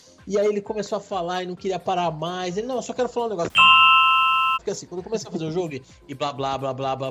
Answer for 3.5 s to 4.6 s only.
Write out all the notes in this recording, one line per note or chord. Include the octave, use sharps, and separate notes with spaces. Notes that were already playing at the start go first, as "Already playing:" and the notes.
C6 E6 E7 F7 G7